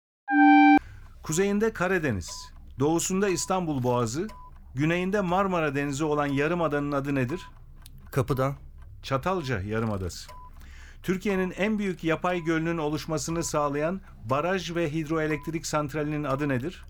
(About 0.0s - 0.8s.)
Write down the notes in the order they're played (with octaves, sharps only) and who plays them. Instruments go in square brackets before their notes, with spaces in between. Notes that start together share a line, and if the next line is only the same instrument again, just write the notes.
[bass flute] D4 [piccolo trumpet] G5